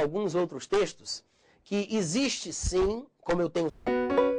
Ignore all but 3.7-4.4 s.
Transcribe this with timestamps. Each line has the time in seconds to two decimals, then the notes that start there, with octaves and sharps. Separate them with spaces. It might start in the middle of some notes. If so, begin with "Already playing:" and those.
3.87 B3 F#4
4.10 C#4
4.17 B4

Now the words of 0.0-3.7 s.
alguns outros textos, que existe sim, como eu tenho